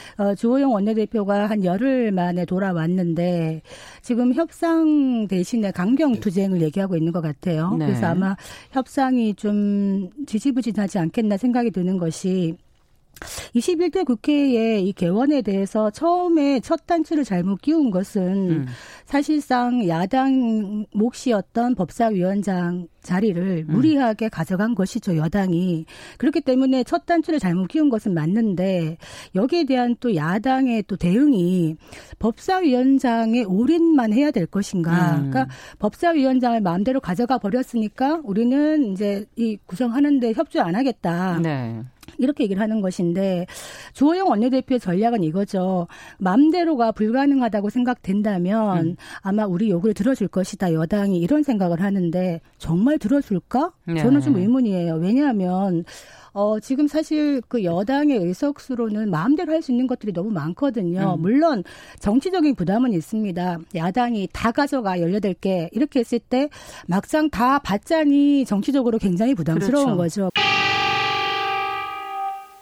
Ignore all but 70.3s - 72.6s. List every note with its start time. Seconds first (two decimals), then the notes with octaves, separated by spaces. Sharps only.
70.37 G4 G#4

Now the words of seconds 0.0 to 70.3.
어, 주호영 원내대표가 한 열흘 만에 돌아왔는데 지금 협상 대신에 강경 투쟁을 얘기하고 있는 것 같아요. 네. 그래서 아마 협상이 좀 지지부진하지 않겠나 생각이 드는 것이 21대 국회의 이 개원에 대해서 처음에 첫 단추를 잘못 끼운 것은 음. 사실상 야당 몫이었던 법사위원장 자리를 음. 무리하게 가져간 것이죠, 여당이. 그렇기 때문에 첫 단추를 잘못 끼운 것은 맞는데 여기에 대한 또 야당의 또 대응이 법사위원장에 올인만 해야 될 것인가. 음. 그러니까 법사위원장을 마음대로 가져가 버렸으니까 우리는 이제 이 구성하는데 협조 안 하겠다. 네. 이렇게 얘기를 하는 것인데 주호영 원내대표의 전략은 이거죠. 맘대로가 불가능하다고 생각된다면 음. 아마 우리 요구를 들어줄 것이다. 여당이 이런 생각을 하는데 정말 들어줄까? 네. 저는 좀 의문이에요. 왜냐하면 어, 지금 사실 그 여당의 의석수로는 마음대로 할 수 있는 것들이 너무 많거든요. 음. 물론 정치적인 부담은 있습니다. 야당이 다 가져가 18개 이렇게 했을 때 막상 다 받자니 정치적으로 굉장히 부담스러운 그렇죠. 거죠.